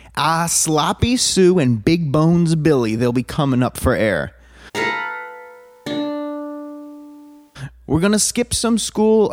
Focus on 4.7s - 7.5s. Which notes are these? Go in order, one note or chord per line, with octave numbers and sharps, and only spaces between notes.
A4 B4 F5 A#5
D4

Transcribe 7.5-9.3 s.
We're gonna skip some school.